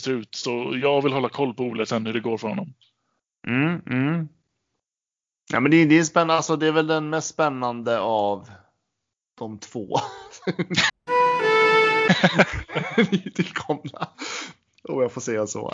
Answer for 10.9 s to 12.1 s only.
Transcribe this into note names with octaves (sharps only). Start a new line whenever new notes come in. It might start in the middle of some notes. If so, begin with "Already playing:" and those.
B4
A4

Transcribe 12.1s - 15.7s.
nytillkomna. Om jag får säga så.